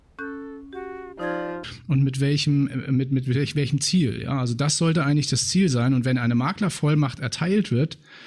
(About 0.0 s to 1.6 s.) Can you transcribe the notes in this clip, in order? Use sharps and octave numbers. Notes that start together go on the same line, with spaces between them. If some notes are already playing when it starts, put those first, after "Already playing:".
C#4 A4 F#6 G6
F#4 G4
F3 D#4 D5 G#6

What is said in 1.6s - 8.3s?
und mit welchem, äh, mit, mit welchem Ziel. Ja. Also das sollte eigentlich das Ziel sein. Und wenn eine Maklervollmacht erteilt wird,